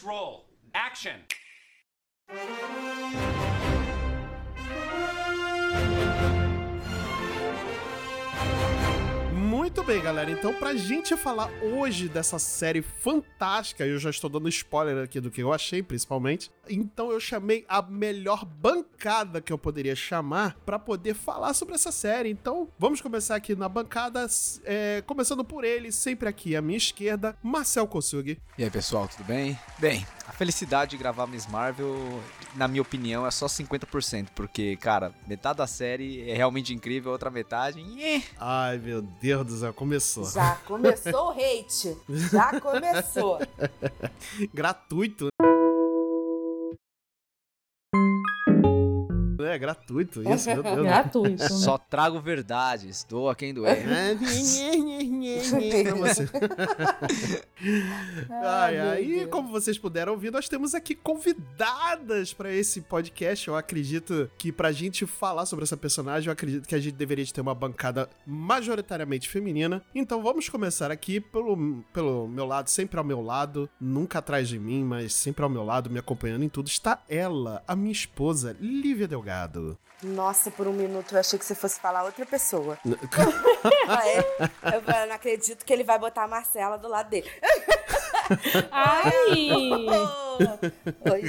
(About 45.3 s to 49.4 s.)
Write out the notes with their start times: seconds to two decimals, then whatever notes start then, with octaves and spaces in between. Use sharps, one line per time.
45.40 E4 B4
47.93 G3 C6 C7
48.25 D#6 G#6
48.47 E3 G3 G#3 A#3 C4 D4
48.64 F#2 C#4 G#4
49.10 G#1 F3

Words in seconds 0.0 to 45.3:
roll. Action. Muito bem, galera. Então, pra gente falar hoje dessa série fantástica, eu já estou dando spoiler aqui do que eu achei, principalmente. Então, eu chamei a melhor bancada que eu poderia chamar pra poder falar sobre essa série. Então, vamos começar aqui na bancada, é, começando por ele, sempre aqui à minha esquerda, Marcel Kosugi. E aí, pessoal, tudo bem? Bem, a felicidade de gravar Miss Marvel, na minha opinião, é só 50%, porque, cara, metade da série é realmente incrível, a outra metade. Ai, meu Deus do céu, começou. Já começou o hate. Já começou. Gratuito,